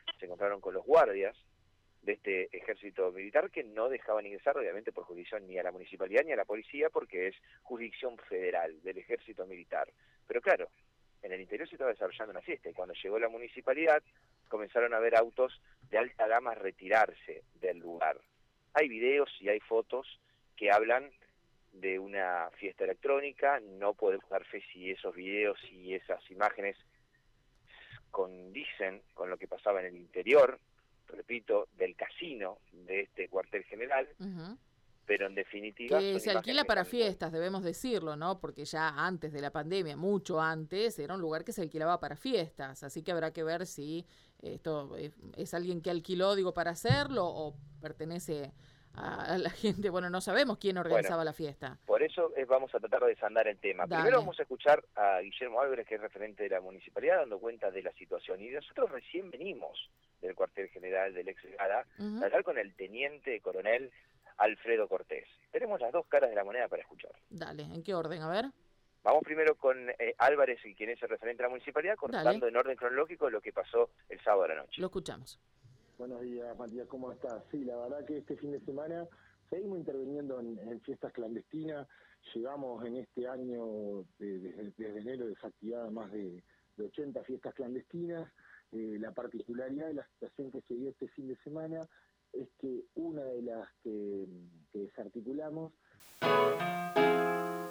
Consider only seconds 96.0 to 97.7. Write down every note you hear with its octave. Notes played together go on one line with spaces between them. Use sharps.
B2 E3 A3 B3 G#4 C#5
F3
F3 C4 E4 G#4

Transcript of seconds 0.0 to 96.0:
se encontraron con los guardias de este ejército militar que no dejaban ingresar, obviamente por jurisdicción ni a la municipalidad ni a la policía, porque es jurisdicción federal del ejército militar. Pero claro, en el interior se estaba desarrollando una fiesta y cuando llegó la municipalidad comenzaron a ver autos de alta gama retirarse del lugar. Hay videos y hay fotos que hablan de una fiesta electrónica, no podemos dar fe si esos videos y esas imágenes condicen con lo que pasaba en el interior, repito, del casino de este cuartel general, pero en definitiva... Que se alquila para fiestas, debemos decirlo, ¿no? Porque ya antes de la pandemia, mucho antes, era un lugar que se alquilaba para fiestas. Así que habrá que ver si esto es, es alguien que alquiló, digo, para hacerlo o pertenece a, la gente. Bueno, no sabemos quién organizaba la fiesta. Por eso eh, vamos a tratar de desandar el tema. Dale. Primero vamos a escuchar a Guillermo Álvarez, que es referente de la municipalidad, dando cuenta de la situación. Y nosotros recién venimos del cuartel general del ex Gada Ujú. a hablar con el teniente coronel Alfredo Cortés. Tenemos las dos caras de la moneda para escuchar. Dale, ¿en qué orden? A ver. Vamos primero con eh, Álvarez, quien es el referente de la municipalidad, contando Dale. en orden cronológico lo que pasó el sábado de la noche. Lo escuchamos. Buenos días, Matías, ¿cómo estás? Sí, la verdad que este fin de semana seguimos interviniendo en, en fiestas clandestinas. Llevamos en este año, de- desde, desde enero, desactivadas más de, de 80 fiestas clandestinas. Eh, la particularidad de la situación que se dio este fin de semana es que una de las que, desarticulamos